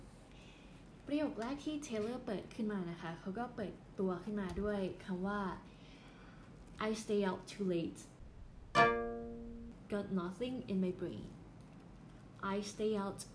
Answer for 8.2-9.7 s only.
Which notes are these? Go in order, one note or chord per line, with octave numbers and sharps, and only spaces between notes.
A#3 F4 D5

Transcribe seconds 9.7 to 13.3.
got nothing in my brain I stay out